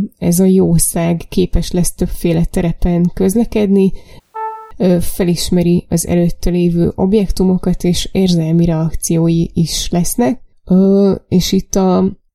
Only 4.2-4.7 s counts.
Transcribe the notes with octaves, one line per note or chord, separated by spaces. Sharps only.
A4